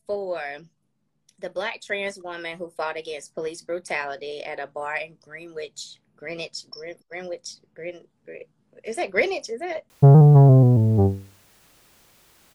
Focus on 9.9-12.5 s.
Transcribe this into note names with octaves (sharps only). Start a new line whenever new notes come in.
C#3
D#3
D3
C#3
C3
B2
A2
G2